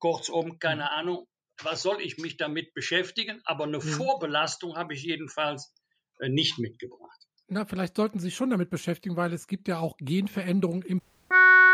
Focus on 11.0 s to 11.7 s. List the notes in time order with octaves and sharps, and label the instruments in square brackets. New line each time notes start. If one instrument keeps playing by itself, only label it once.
[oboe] F#4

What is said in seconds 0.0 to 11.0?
Kurzum, keine mhm. Ahnung, was soll ich mich damit beschäftigen? Aber eine mhm. Vorbelastung habe ich jedenfalls äh, nicht mitgebracht. Na, vielleicht sollten Sie sich schon damit beschäftigen, weil es gibt ja auch Genveränderungen im